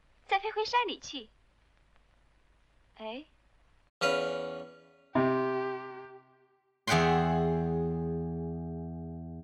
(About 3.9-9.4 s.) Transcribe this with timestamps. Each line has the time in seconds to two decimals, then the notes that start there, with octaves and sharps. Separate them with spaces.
4.01 E2 C#4 B4 F5
5.15 C3 G4
6.87 E2 G#4 E5 F#5 G5 C6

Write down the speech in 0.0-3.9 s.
再飞回山里去，哎，